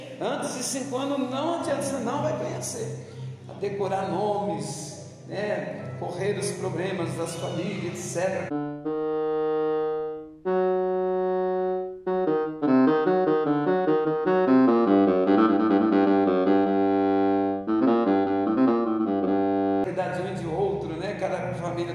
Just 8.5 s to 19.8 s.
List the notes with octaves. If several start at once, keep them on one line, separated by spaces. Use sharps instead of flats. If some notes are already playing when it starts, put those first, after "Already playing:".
Already playing: D3
D#3
F#3
F#3
D#3
D3
C3
D#3
F#3
D#3
D3
F#3
D#3
D#3
F#3
C3
A#2
G2
F#2
G2
A2
G2
A2
G2
A2
G2
G2
F#2
G2
G2
A2
C3
A#2
G2
G2
A2
C3
A#2
A2
A2
G2
F#2
G2